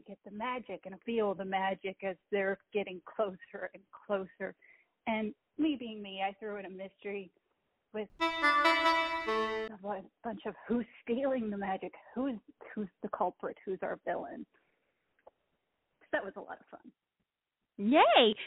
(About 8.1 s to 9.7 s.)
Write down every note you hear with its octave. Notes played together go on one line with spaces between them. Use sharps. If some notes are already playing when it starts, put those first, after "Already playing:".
E4
D4
E4
E4
A3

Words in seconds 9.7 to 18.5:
a bunch of who's stealing the magic, who's who's the culprit, who's our villain. So that was a lot of fun. Yay!